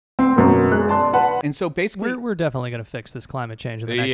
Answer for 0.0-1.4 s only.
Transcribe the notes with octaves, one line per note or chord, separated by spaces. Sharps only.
C4
F#2 B2 B3 A#4
G#3 F#6
D5 A5 C6
B4 F#5 A5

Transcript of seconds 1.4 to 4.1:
And so basically, We're, we're definitely going to fix this climate change in the next